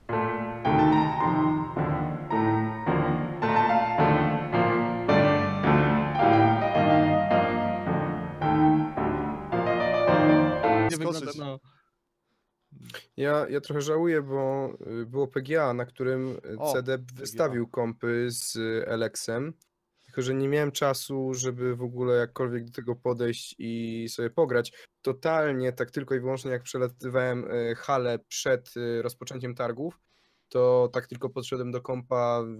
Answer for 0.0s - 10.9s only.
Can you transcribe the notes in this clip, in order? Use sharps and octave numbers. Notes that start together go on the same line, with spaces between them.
A#2 A3
D2 C3 D#3 A3 G5
A5
A#5
A#5
F2 C3 D#3 C6
D#2 D3 F3
A2 A3 A#5
D#2 D3 F3 A#3
A#2 A3 A5
A#5
A5
F5
D#2 D3 F3 A3
A#2 F3 A#3
G2 D3 A3 D5
D2 D3 F3 A3
G5
A2 G3 A#3 F5
G5
F5
D#5
G2 D#3 A#3 D#5
F5
D#5
G2 F3 A#3 D#5
F2 D3 A3
D#2 D#3 A3 G5
D2 D3 G3
A#2 F3 A#3 F5
D#5
D5
D5
F2 D#3 A#3 C5
D5
C5
A2 A3 F5